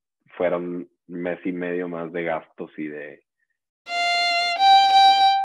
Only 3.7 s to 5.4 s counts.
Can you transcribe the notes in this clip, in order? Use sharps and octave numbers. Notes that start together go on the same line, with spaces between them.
F5
G5
G5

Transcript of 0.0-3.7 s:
fueron mes y medio más de gastos y de,